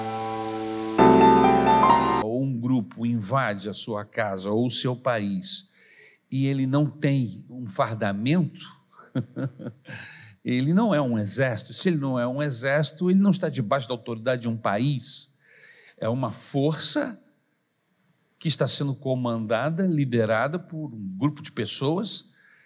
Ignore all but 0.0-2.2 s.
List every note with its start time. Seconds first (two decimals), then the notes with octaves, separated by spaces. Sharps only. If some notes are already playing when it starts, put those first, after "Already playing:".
Already playing: A2 A3 G5
0.98 C2 C3 F#3 A3 A5
1.21 A5
1.44 G5
1.67 A5
1.83 C6
1.90 A#5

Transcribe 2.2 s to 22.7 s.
ou um grupo invade a sua casa ou o seu país e ele não tem um fardamento, ele não é um exército. Se ele não é um exército, ele não está debaixo da autoridade de um país. É uma força que está sendo comandada, liderada por um grupo de pessoas